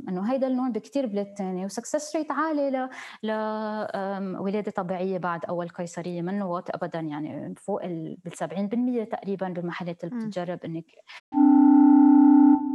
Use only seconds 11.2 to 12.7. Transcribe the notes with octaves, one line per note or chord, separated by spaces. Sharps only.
C4 D4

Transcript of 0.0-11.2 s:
إنه هيدا ال norm بكثير بلاد ثانية و success rate عالي ل ولادة طبيعية بعد أول قيصرية منه واطي ابدا يعني فوق بال 70% تقريبا بالمحلات اللي بتجرب إنك